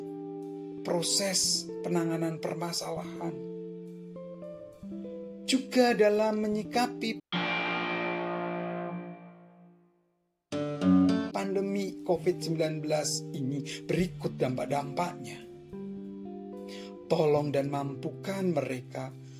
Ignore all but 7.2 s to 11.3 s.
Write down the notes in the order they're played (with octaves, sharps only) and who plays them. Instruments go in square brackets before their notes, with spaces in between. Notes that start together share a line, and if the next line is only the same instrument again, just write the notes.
[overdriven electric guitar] F3 D4
[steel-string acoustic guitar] D3
F#2
A3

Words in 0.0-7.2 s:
proses penanganan permasalahan. Juga dalam menyikapi